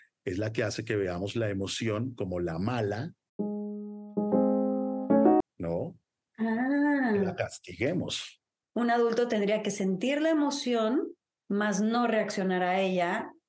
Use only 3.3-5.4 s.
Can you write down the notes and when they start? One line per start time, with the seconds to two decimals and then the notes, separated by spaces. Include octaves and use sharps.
3.39 G#3
4.17 G#3
4.32 G#3 C4
5.10 A3 C#4
5.25 D#4 F#4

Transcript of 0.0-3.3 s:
es la que hace que veamos la emoción como la mala,